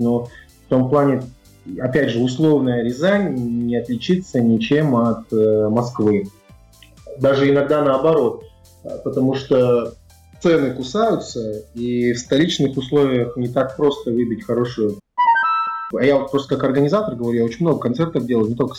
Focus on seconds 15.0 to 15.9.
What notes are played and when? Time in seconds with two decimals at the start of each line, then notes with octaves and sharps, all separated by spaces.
15.19 B5
15.27 A#5
15.35 G6
15.44 E6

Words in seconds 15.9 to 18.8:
А я вот просто как организатор говорю, я очень много концертов делаю, не только в